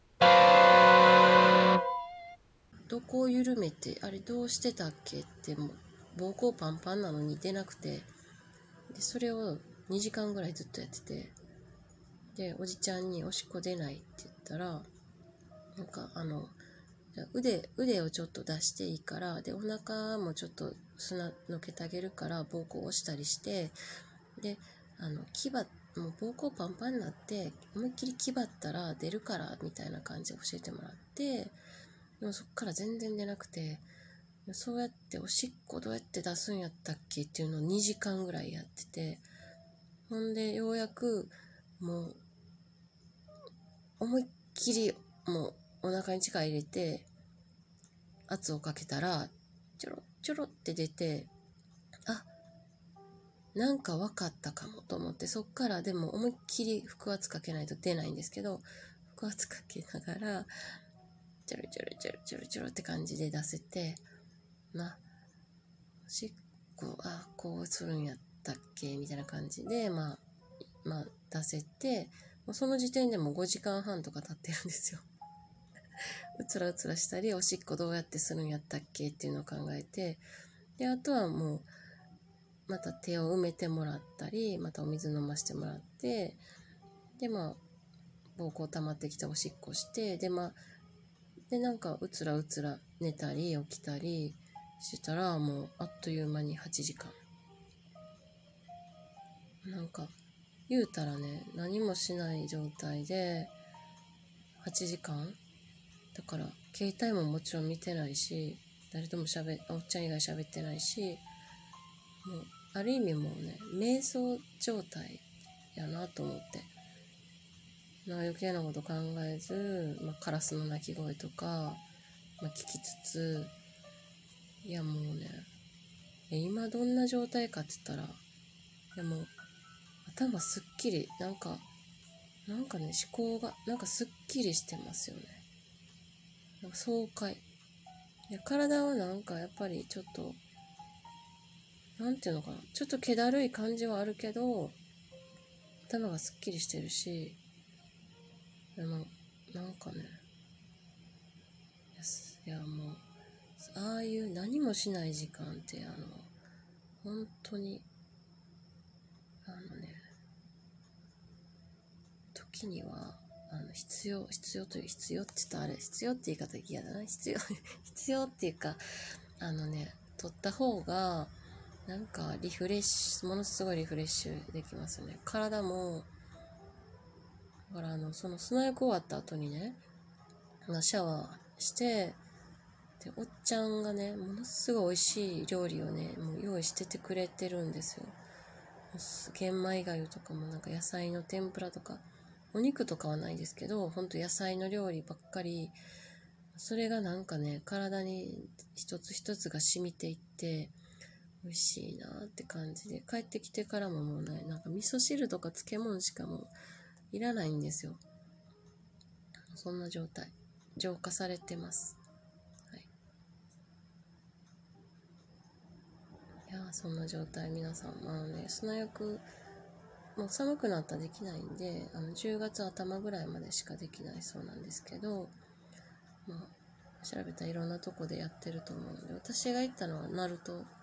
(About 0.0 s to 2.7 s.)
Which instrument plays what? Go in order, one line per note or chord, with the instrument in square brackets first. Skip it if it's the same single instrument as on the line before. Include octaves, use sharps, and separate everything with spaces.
[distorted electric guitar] F#3 D4 [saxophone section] B4 C5 [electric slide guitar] F5 [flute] B5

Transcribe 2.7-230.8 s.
どこを緩めて、あれどうしてたっけ？ってもう膀胱パンパンなのに出なくて、で、それを 2時間ぐらいずっとやってて、で、おじちゃんにおしっこ出ないって言ったら、なんかあの、腕、腕をちょっと出していいから、で、お腹もちょっと砂のけてあげるから、膀胱を押したりして、で、あの、牙、もう膀胱パンパンになって、思いっきり気張ったら出るから、みたいな感じで教えてもらって、でもそっから全然出なくて、そうやっておしっこどうやって出すんやったっけっていうのを2時間ぐらいやってて、ほんでようやくもう思いっきりもうお腹に力入れて圧をかけたらちょろちょろって出てあなんか分かったかもと思ってそっからでも思いっきり腹圧かけないと出ないんですけど腹圧かけながらちょろちょろちょろちょろちょろって感じで出せてまあおしっこあこうするんやったっけみたいな感じでまあまあ出せて その時点でも5時間半とか経ってるんですよ。うつらうつらしたり、おしっこどうやってするんやったっけっていうのを考えて、で、あとはもう、また手を埋めてもらったり、またお水飲ませてもらって、で、まあ、膀胱溜まってきたおしっこして、で、まあ、で、なんか、うつらうつら寝たり起きたり してたら、もう、あっという間に8時間。なんか、言うたらね、何もしない状態で、8時間 だから、携帯ももちろん見てないし、誰とも喋、おっちゃん以外喋ってないし、もう、ある意味もうね、瞑想状態やなと思って。まあ余計なこと考えず、まあ、カラスの鳴き声とか、まあ、聞きつつ、いやもうね、今どんな状態かって言ったら、いやもう頭すっきり、なんか、なんかね、思考が、なんかすっきりしてますよね。なんか爽快。いや、体はなんかやっぱりちょっと、なんていうのかな。ちょっと気だるい感じはあるけど、頭がすっきりしてるし、でも、なんかね、いや、もう、ああいう何もしない時間って、あの、本当に、あのね、時には、あの、必要、必要という、必要って言ったらあれ、必要って言い方嫌だな。必要、必要っていうか、あのね、取った方が、なんかリフレッシュ、ものすごいリフレッシュできますよね。体も、だからあの、その砂浴終わった後にね、シャワーして、で、おっちゃんがね、ものすごい美味しい料理をね、もう用意しててくれてるんですよ。玄米粥とかもなんか野菜の天ぷらとか、お肉とかはないですけど、ほんと野菜の料理ばっかり、それがなんかね、体に一つ一つが染みていって、美味しいなって感じで、帰ってきてからももうね、なんか味噌汁とか漬物しかもういらないんですよ。そんな状態。浄化されてます。はい。いやそんな状態皆さん、あのね、砂浴、もう寒くなったらできないんで、あの、10月頭ぐらいまでしかできないそうなんですけど、まあ、調べたらいろんなとこでやってると思うんで、私が行ったのは鳴門、